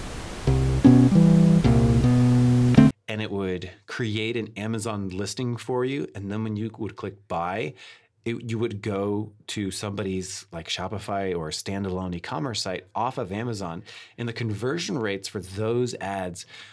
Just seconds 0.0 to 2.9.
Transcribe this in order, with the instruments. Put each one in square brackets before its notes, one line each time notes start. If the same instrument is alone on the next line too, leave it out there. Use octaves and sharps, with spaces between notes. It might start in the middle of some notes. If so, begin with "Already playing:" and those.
[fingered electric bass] C2
B2 B3 C#4
E3 G3
C2 A#2
B2
E1 D3 A3 C4